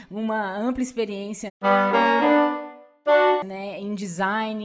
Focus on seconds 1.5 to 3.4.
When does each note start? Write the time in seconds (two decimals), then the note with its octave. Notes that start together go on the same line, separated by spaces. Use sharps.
1.63 G3 B3
1.93 A#3 C#4
2.21 B3 D4
3.07 D4 F#4